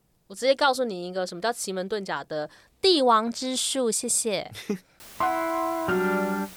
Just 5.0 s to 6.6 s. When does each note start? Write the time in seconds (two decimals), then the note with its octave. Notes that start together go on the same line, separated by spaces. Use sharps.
5.20 E4 F#5 C6
5.88 F#3 G3 D4 F6